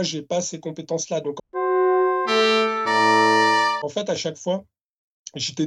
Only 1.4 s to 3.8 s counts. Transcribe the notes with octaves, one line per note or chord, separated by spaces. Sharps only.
F#4 C5
A3 G4 A4
A2 D5 A#5